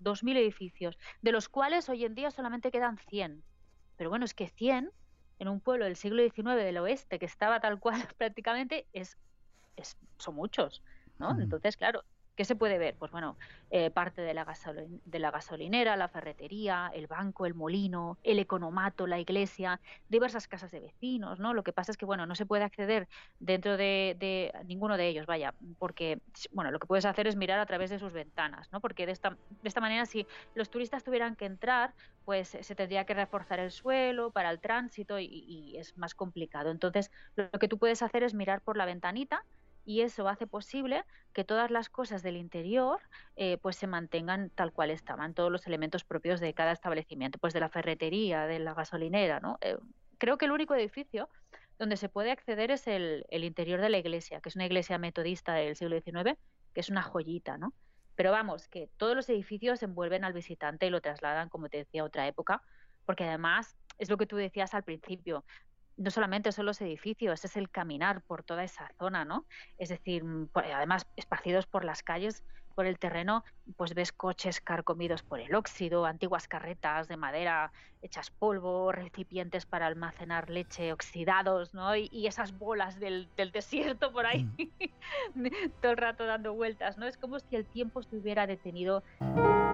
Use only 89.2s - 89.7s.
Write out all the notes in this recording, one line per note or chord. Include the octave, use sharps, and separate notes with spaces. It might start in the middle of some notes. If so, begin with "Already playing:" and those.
Already playing: C2
C2 A#4
G#4